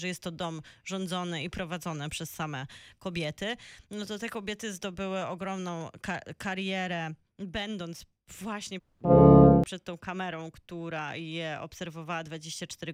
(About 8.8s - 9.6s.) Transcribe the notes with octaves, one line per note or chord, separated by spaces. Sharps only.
C#2 A2 F3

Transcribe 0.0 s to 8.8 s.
że jest to dom rządzony i prowadzony przez same kobiety, no to te kobiety zdobyły ogromną ka- karierę, będąc właśnie